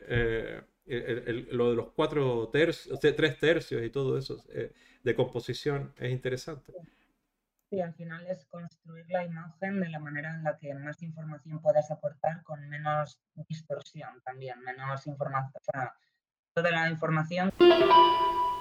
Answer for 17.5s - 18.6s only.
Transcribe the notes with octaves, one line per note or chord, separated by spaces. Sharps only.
F4
E5
G4
B5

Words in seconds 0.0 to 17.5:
Eh, lo de los cuatro tercios, tres tercios y todo eso eh, de composición es interesante. Sí, al final es construir la imagen de la manera en la que más información puedas aportar con menos distorsión también, menos información, o sea, toda la información